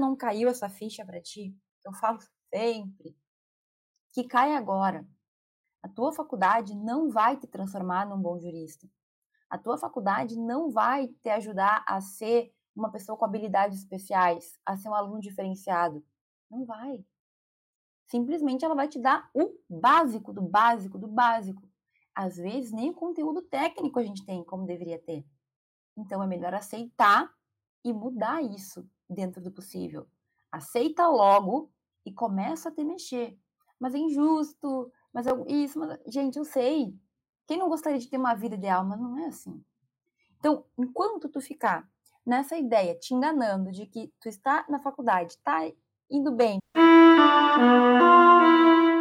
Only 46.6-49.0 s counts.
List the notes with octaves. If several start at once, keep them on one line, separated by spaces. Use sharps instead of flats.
E4
D4
B3
F4
E4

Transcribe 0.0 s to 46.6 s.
não caiu essa ficha para ti, eu falo sempre, que cai agora. A tua faculdade não vai te transformar num bom jurista. A tua faculdade não vai te ajudar a ser uma pessoa com habilidades especiais, a ser um aluno diferenciado. Não vai. Simplesmente ela vai te dar o básico do básico do básico. Às vezes nem o conteúdo técnico a gente tem como deveria ter. Então é melhor aceitar e mudar isso dentro do possível. Aceita logo e começa a te mexer. Mas é injusto, mas eu, isso, mas, gente, eu sei. Quem não gostaria de ter uma vida ideal, mas não é assim. Então, enquanto tu ficar nessa ideia, te enganando de que tu está na faculdade, tá indo bem,